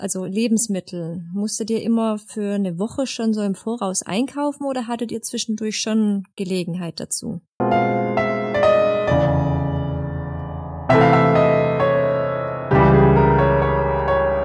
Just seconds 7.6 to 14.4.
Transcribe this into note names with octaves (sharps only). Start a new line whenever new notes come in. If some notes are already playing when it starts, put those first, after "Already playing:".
Already playing: B2 G#3 C4 F4 A#4 F#5
F5
E5
D5
D#5
F1 E2 C#3 D5
C3 E3 A3 E5
F5
E5
D#5
C#5
C#2 C#3 E3 G3 G4
G#4
A#4
C#5
C#5
C#5